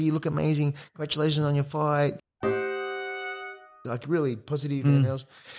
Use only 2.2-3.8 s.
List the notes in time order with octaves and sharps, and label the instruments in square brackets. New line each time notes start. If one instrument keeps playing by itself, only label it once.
[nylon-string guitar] G4 [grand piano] C5 [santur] D#5 [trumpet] F#5